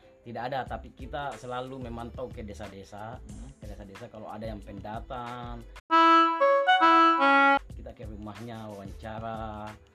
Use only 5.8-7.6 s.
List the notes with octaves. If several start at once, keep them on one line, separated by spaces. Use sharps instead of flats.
E4
C#5
F#5
E4
C#4